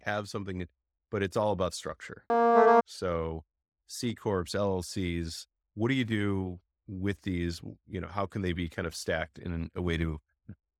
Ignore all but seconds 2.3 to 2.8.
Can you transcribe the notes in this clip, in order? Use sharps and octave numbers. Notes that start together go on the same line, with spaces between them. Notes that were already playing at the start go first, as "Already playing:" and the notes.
Already playing: A#3
A3
A#3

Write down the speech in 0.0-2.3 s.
have something, but it's all about structure.